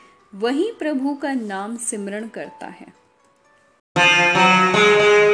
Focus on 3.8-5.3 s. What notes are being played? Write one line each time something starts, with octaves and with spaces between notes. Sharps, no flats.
F3
F#3
G#3
G#3